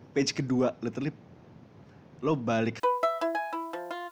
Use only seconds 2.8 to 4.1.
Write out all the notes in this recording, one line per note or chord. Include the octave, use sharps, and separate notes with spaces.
B4
E5
E4
G#5
E4
F3
F4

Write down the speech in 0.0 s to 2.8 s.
page kedua literally lo balik